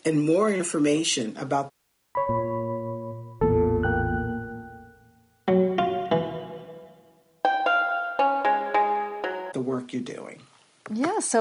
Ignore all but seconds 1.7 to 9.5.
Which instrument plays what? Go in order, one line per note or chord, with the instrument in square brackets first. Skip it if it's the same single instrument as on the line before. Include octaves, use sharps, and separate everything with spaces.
[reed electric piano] C#5 B5
[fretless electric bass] A#2
[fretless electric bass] A1 E2 A#2 [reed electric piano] A4
[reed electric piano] A#3 G5 F#6
[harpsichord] F#3
F4
E3
[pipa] G5
F5
C#4
G#3
G#3
F#3